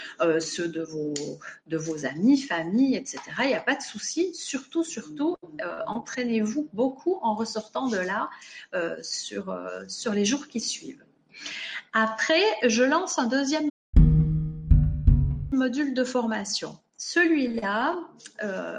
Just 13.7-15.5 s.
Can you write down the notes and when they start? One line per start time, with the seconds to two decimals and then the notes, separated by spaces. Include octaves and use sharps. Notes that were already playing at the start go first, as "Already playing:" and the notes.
13.96 D#3
14.71 D3
15.07 C#3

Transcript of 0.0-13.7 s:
euh, ceux de vos, de vos amis, familles, etc. Il n'y a pas de souci. Surtout, surtout, euh, entraînez-vous beaucoup en ressortant de là euh, sur, sur les jours qui suivent. Après, je lance un deuxième